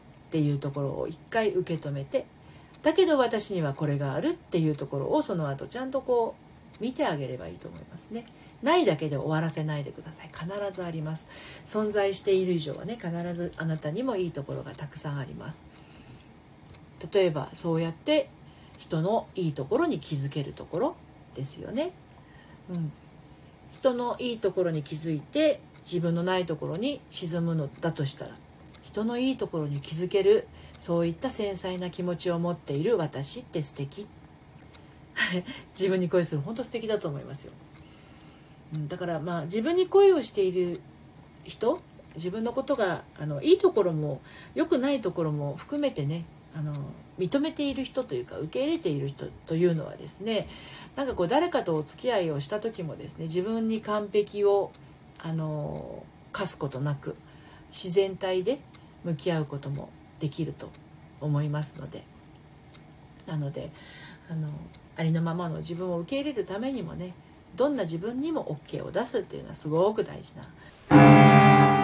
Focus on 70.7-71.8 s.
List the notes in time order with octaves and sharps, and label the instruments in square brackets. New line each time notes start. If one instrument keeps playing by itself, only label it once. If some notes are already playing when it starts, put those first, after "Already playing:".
[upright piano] D2 G2 C#3 [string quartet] G#3 G4